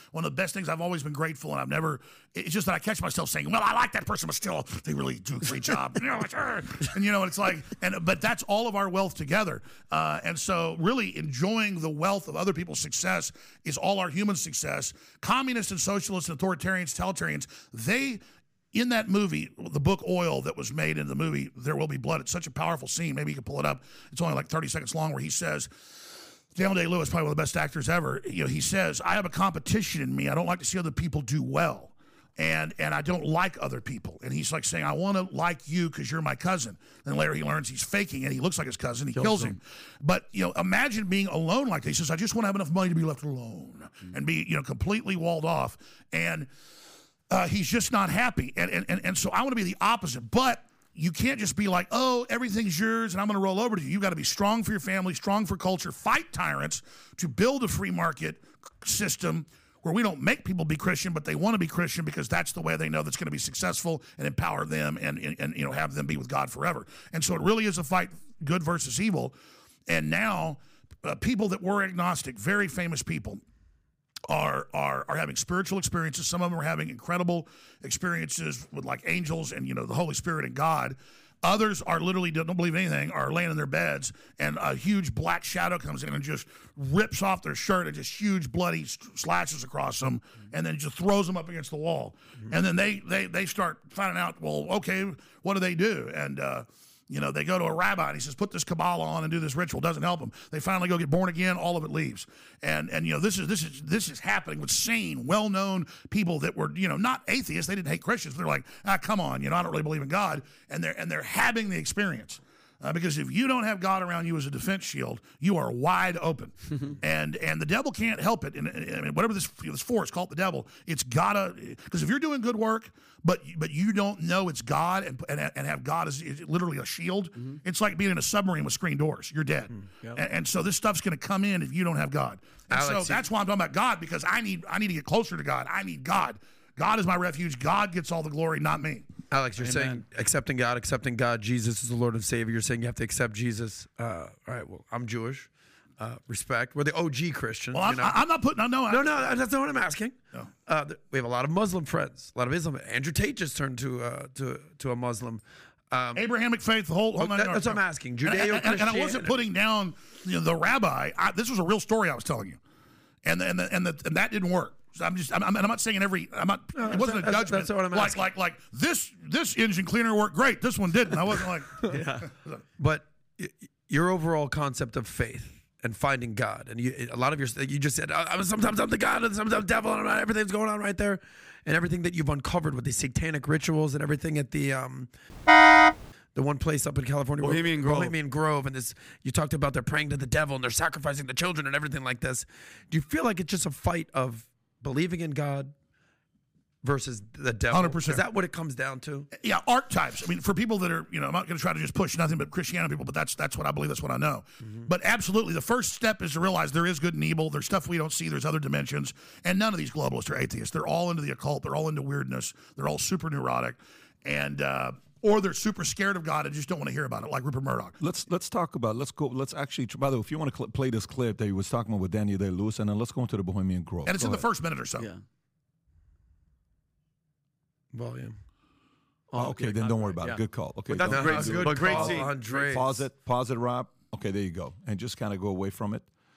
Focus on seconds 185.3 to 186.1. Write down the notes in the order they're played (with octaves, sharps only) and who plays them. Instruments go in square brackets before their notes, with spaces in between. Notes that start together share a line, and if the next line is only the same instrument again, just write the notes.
[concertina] D#4 D#5 F5 F#5 B5